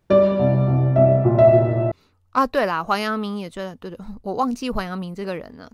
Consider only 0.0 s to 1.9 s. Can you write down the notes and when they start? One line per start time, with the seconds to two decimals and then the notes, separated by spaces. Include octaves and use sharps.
0.10 G3 D5
0.39 C2
0.67 C2
0.96 C2 E5
1.25 A#2
1.39 E5
1.53 A#2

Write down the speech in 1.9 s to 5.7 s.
啊，对啦，黄阳明也追了，对对， 我忘记黄阳明这个人了。